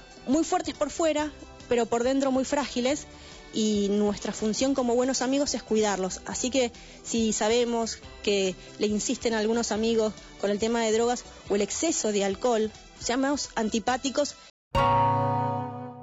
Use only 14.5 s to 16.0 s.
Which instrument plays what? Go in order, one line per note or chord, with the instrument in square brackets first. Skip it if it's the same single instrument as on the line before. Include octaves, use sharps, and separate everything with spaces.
[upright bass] A2 [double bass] C#3 B3 [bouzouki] C#4 A#5 [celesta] C#5 C#6